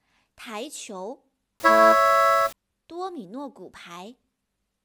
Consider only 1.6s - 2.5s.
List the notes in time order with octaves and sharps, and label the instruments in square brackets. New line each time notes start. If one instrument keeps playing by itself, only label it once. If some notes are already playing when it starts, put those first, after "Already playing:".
[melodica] A3 E4 C#5 E5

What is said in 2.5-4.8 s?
多米诺骨牌。